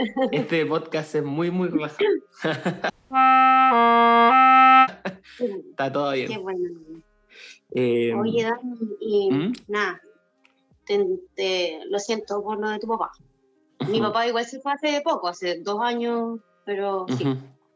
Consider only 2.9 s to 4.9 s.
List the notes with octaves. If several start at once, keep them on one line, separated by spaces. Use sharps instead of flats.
C4
A#3
C4